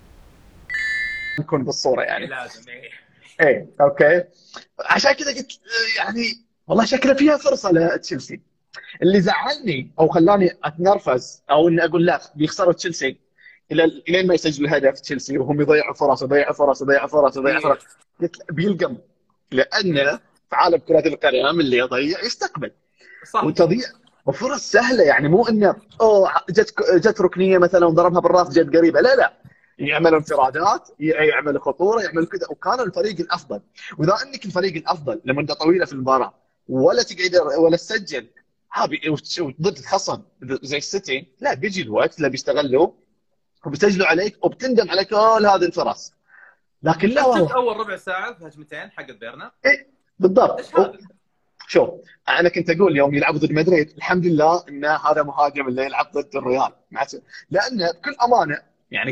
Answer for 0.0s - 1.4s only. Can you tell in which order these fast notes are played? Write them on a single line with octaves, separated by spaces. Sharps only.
B6 A6 C7